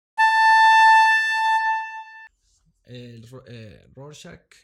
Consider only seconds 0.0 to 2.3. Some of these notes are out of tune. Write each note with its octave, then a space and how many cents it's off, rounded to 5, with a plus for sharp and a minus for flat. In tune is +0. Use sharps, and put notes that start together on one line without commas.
A5 +10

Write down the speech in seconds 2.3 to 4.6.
El eh, Rorschach